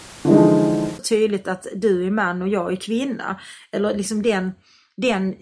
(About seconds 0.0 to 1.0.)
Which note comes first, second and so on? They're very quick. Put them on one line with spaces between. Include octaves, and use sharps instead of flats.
D3 E3 G#3 D#4 F3